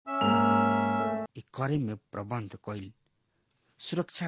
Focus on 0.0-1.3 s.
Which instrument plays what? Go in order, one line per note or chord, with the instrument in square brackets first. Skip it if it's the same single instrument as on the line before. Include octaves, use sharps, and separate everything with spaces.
[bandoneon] C#4 E5 E6
[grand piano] G#2 A#3 F7
A3